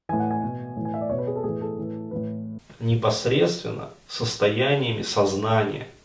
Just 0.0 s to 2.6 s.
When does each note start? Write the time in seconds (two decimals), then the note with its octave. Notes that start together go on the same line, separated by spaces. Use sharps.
0.09 A2 E3 G#5
0.20 F#5
0.31 G#5
0.43 B2
0.76 A2 E3
0.85 G#5
0.94 E5
1.01 D5
1.10 B2 C#5
1.18 B4
1.27 G#4
1.36 A4
1.43 A2 E3 G#4
1.61 A4
1.78 A2 E3
2.11 A2 E3 B4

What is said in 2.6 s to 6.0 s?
непосредственно состояниями сознания,